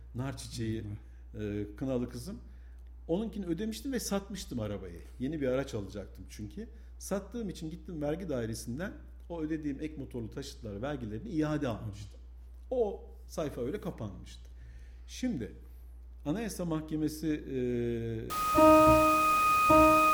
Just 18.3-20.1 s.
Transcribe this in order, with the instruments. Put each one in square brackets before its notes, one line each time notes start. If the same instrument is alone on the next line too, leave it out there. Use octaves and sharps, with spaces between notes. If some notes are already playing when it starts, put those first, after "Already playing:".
Already playing: [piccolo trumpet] D#6
[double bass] D#4
D#4